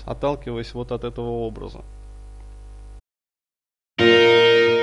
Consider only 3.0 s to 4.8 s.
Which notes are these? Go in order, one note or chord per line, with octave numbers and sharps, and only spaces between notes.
A#2 D#4 F4 A#4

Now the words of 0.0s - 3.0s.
отталкиваясь вот от этого образа.